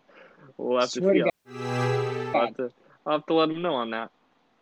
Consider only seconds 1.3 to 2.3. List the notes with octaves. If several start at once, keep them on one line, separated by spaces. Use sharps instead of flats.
B2 G4 G#4 E6 B6
A4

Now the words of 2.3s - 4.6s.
I'll have to, I'll have to let them know on that.